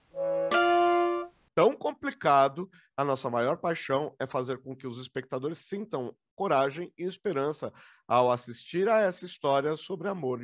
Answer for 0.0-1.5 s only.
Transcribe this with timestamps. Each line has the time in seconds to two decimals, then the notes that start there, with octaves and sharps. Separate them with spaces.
0.14 E3 C#5
0.51 F4 D5 F5